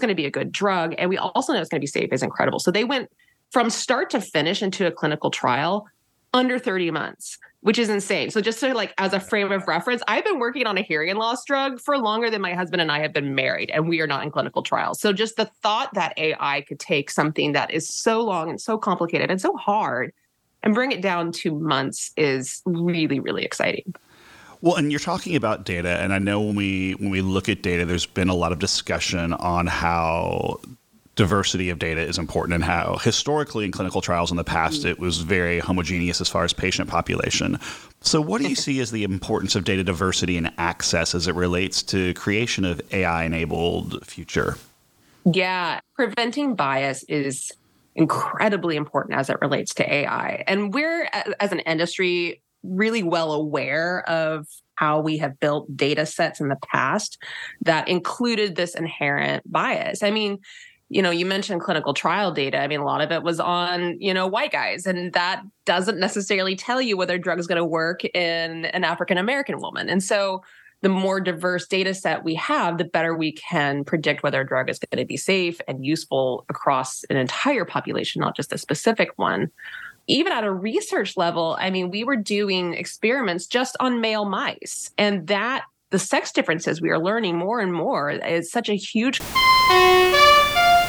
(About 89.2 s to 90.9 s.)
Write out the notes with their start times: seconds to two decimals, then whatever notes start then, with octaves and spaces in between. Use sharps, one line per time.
89.36 C6
89.70 F#4
90.13 D5
90.56 F5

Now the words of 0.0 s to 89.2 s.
going to be a good drug, and we also know it's going to be safe is incredible. So they went from start to finish into a clinical trial under 30 months which is insane. So just to like as a frame of reference, I've been working on a hearing loss drug for longer than my husband and I have been married and we are not in clinical trials. So just the thought that AI could take something that is so long and so complicated and so hard and bring it down to months is really really exciting. Well, and you're talking about data, and I know when we when we look at data, there's been a lot of discussion on how diversity of data is important and how historically in clinical trials in the past mm. it was very homogeneous as far as patient population. So what do you see as the importance of data diversity and access as it relates to creation of AI enabled future? Yeah, preventing bias is incredibly important as it relates to AI. And we're as an industry really well aware of how we have built data sets in the past that included this inherent bias. I mean, you know, you mentioned clinical trial data. I mean, a lot of it was on, you know, white guys, and that doesn't necessarily tell you whether a drug is going to work in an African American woman. And so, the more diverse data set we have, the better we can predict whether a drug is going to be safe and useful across an entire population, not just a specific one. Even at a research level, I mean, we were doing experiments just on male mice, and that the sex differences we are learning more and more is such a huge